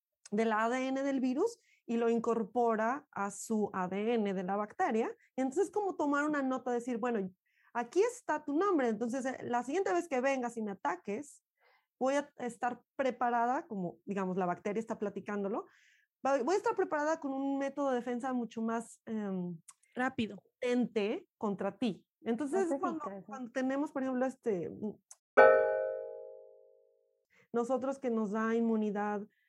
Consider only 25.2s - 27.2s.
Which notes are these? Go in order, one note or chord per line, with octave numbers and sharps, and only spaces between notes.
G#4 A#4 C5 D#5 E5 G#5